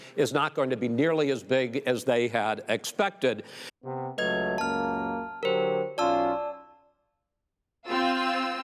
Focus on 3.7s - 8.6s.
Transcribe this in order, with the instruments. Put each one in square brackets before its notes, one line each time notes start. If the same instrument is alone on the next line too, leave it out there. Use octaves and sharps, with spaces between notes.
[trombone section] C3 B3
[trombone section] C#2 F#3 A3 [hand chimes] B4 D#5 G#6
[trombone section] C#2 F#2 A#3 [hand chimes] A5 F6
[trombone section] D3 F#3 G4 [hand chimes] A#4 C5
[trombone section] B1 C#4 F4 [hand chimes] D5 A5 E6
[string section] C4 F4 E6